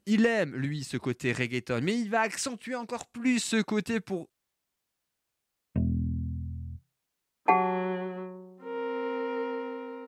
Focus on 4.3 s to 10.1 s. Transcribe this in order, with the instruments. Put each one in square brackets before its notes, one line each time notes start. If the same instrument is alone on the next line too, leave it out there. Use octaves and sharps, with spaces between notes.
[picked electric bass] E1
[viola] F#3 [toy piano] G4 F#5 A5
[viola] C4 A#4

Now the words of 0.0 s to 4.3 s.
Il aime, lui, ce côté reggaeton, mais il va accentuer encore plus ce côté pour